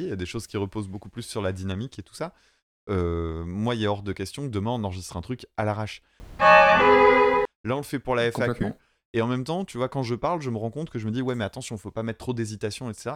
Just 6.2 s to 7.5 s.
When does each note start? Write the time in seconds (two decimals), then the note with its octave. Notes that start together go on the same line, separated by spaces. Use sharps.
6.40 C#5 D#5 G#5 A5 D6 F#6
6.75 C4 G#4 B4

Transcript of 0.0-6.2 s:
Il y a des choses qui reposent beaucoup plus sur la dynamique et tout ça. Euh, moi, il est hors de question que demain on enregistre un truc à l'arrache.